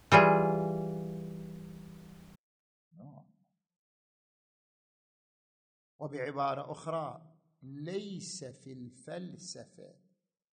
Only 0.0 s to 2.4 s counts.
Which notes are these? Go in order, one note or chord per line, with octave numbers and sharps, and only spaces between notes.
E3 G3 F4 G#4